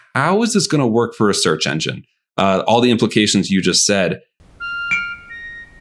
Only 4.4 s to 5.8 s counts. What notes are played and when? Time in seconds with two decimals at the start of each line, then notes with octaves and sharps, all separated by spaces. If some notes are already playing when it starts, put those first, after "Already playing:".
4.60 F6
4.91 C#7 D7
5.29 A#6